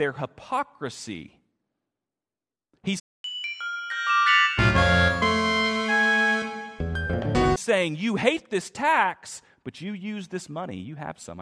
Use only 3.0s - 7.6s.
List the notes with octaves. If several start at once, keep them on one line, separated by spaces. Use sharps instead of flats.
F#7
D7
F6
F6 G6 A#6
D6 F6 E7
F#6 A6 B6 C#7 F7 F#7
B1 A2 F4
F2 C#5 F5
A3 C6
G#5
E2
G6
F2 A#2
A2 D3
F#1 C2 D#3 B3 F#4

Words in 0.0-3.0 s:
their hypocrisy. He's